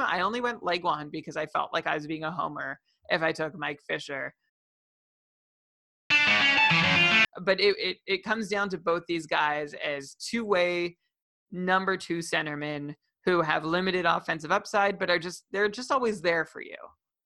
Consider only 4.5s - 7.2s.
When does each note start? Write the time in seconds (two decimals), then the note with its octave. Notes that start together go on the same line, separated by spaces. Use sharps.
6.11 D4
6.28 G#2
6.41 C#4
6.58 A5
6.71 E3
6.84 F#2
6.96 F4
7.11 A3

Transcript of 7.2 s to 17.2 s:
but it, it, it comes down to both these guys as two way number two centermen who have limited offensive upside, but are just they're just always there for you.